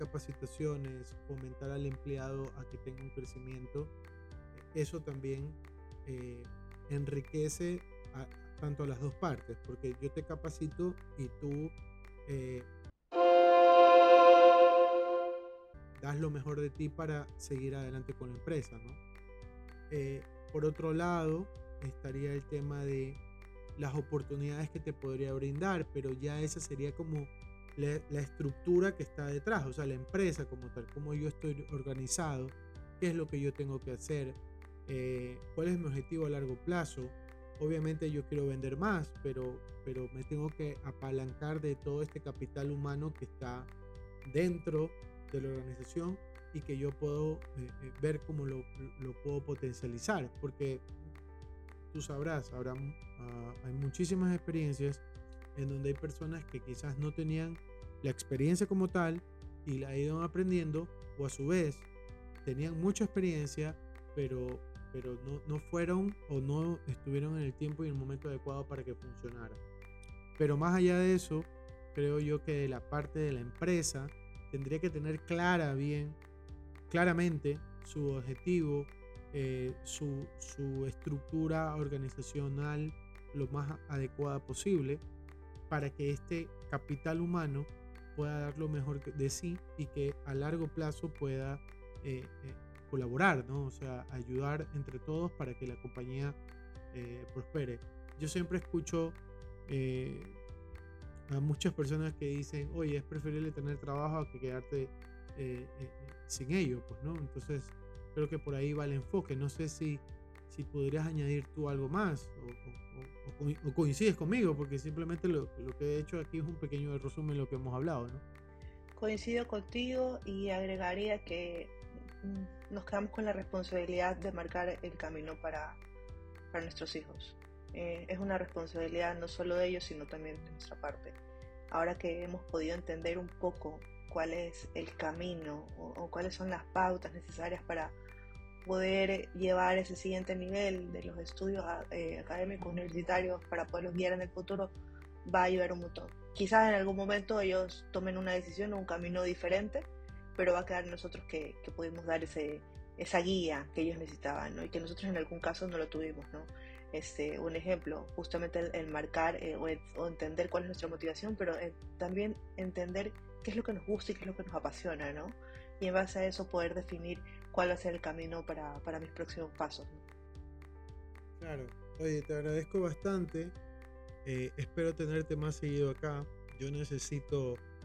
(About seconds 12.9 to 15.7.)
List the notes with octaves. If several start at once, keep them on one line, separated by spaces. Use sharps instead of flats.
F4 C5